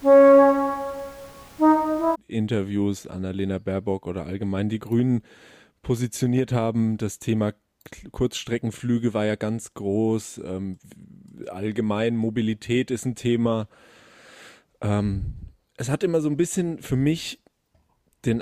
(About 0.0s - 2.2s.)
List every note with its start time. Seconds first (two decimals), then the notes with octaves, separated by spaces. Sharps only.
0.02 C#4
1.59 D#4
1.98 E4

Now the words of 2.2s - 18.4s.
Interviews Annalena Baerbock oder allgemein die Grünen positioniert haben. Das Thema Kurzstreckenflüge war ja ganz groß. Ähm, allgemein Mobilität ist ein Thema. Ähm, es hat immer so ein bisschen für mich den